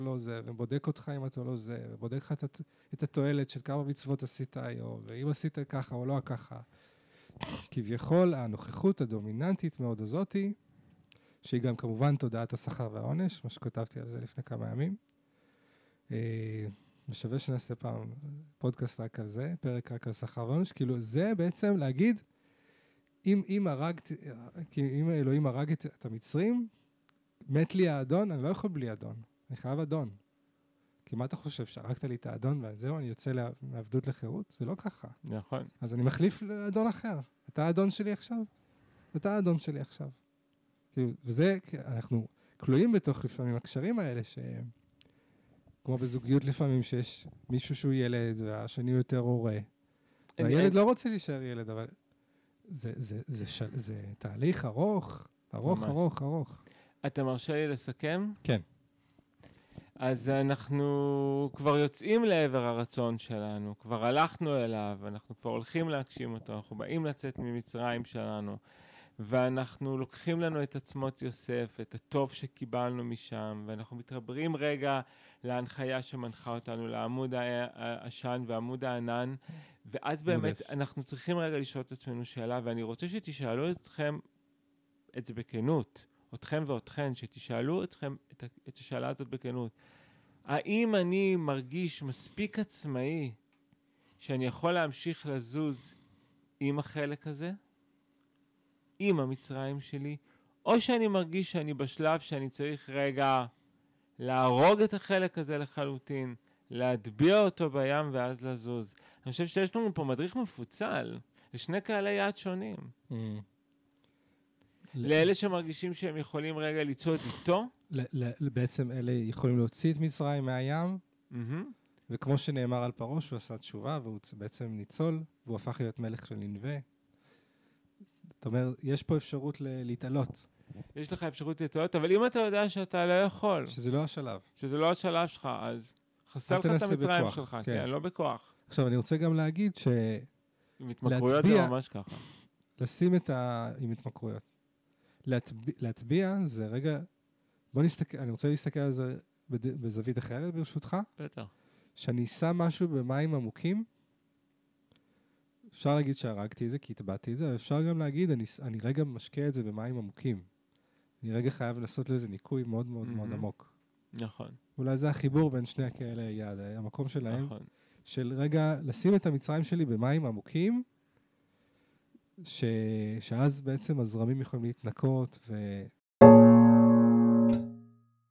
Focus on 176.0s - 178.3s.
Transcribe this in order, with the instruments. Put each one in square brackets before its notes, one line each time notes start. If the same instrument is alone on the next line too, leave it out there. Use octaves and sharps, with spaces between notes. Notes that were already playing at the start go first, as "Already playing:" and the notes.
[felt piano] A#2 G#4 C#5 A5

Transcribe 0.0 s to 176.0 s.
לא זה, ובודק אותך אם אתה לא זה, ובודק לך את, את התועלת של כמה מצוות עשית היום, ואם עשית ככה או לא ככה. כביכול הנוכחות הדומיננטית מאוד הזאתי, שהיא גם כמובן תודעת השכר והעונש, מה שכתבתי על זה לפני כמה ימים. אה, ושווה שנעשה פעם פודקאסט רק על זה, פרק רק על שכר ועונש, כאילו זה בעצם להגיד, אם, אם הרג, כי אם אלוהים הרג את, את המצרים, מת לי האדון, אני לא יכול בלי אדון. אני חייב אדון. כי מה אתה חושב, שרקת לי את האדון וזהו, אני יוצא מעבדות לחירות? זה לא ככה. נכון. אז אני מחליף לאדון אחר. אתה האדון שלי עכשיו? אתה האדון שלי עכשיו. כאילו, וזה, אנחנו כלואים בתוך לפעמים הקשרים האלה, ש... כמו בזוגיות לפעמים, שיש מישהו שהוא ילד והשני הוא יותר הורה. והילד אין- לא רוצה להישאר ילד, אבל זה, זה, זה, זה, זה תהליך ארוך, ארוך, ממש. ארוך, ארוך. אתה מרשה לי לסכם? כן. אז אנחנו כבר יוצאים לעבר הרצון שלנו, כבר הלכנו אליו, אנחנו כבר הולכים להגשים אותו, אנחנו באים לצאת ממצרים שלנו, ואנחנו לוקחים לנו את עצמות יוסף, את הטוב שקיבלנו משם, ואנחנו מתחברים רגע להנחיה שמנחה אותנו, לעמוד העשן ועמוד הענן, ואז באמת. אנחנו צריכים רגע לשאול את עצמנו שאלה, ואני רוצה שתשאלו אתכם את זה בכנות. אתכם ואתכן, שתשאלו אתכם את השאלה הזאת בכנות. האם אני מרגיש מספיק עצמאי שאני יכול להמשיך לזוז עם החלק הזה, עם המצרים שלי, או שאני מרגיש שאני בשלב שאני צריך רגע להרוג את החלק הזה לחלוטין, להטביע אותו בים ואז לזוז. אני חושב שיש לנו פה מדריך מפוצל לשני קהלי יעד שונים. Mm. לאלה שמרגישים שהם יכולים רגע לצעוד איתו, בעצם אלה יכולים להוציא את מצרים מהים, מהמם, וכמו שנאמר על פרעה, שהוא עשה תשובה, והוא בעצם ניצול, והוא הפך להיות מלך של ננבה. זאת אומרת, יש פה אפשרות להתעלות, יש לך אפשרות לטעות, אבל אם אתה יודע שאתה לא יכול, שזה לא השלב. שזה לא השלב שלך, אז חסר לך את המצרים בכוח, שלך, כן. כן, לא בכוח. עכשיו, אני רוצה גם להגיד עם התמכרויות להצביע- זה ממש ככה. שלשים את ה... עם התמכרויות. להטביע, להטביע זה רגע... בוא נסתכל, אני רוצה להסתכל על זה בד- בזווית אחרת, ברשותך. בטח. שאני שם משהו במים עמוקים, אפשר להגיד שהרגתי את זה, כי הטבעתי את זה, אפשר גם להגיד, אני, אני רגע משקה את זה במים עמוקים. אני רגע חייב לעשות לזה ניקוי מאוד מאוד מאוד מהמם. עמוק. נכון, אולי זה החיבור בין שני הכאלה יד, המקום שלהם, נכון. של רגע לשים את המצרים שלי במים עמוקים, ש... שאז בעצם הזרמים יכולים להתנקות,